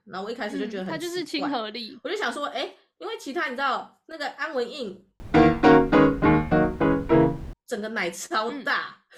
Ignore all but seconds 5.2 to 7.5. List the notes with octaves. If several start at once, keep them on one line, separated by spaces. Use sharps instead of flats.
E2 D#3 A#3
D#3 A#3 C#4 F#4 A#4
D#3 G#3 C#4 G#4 B4
D#2 D#3 G#3
D#3 F#3 A#3 D#4 F#4
E3 G#3 C#4 G#4 B4
C#3 E3 A#3 E4 A#4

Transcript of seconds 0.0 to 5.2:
然后我一开始就觉得她就是亲和力，我就想说，哎、欸，因为其他你知道那个安文印。